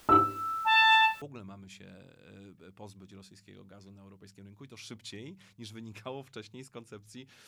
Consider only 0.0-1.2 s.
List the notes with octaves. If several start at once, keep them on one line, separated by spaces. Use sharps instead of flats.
E6
A5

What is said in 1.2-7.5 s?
ogóle mamy się e, pozbyć rosyjskiego gazu na europejskim rynku i to szybciej niż wynikało wcześniej z koncepcji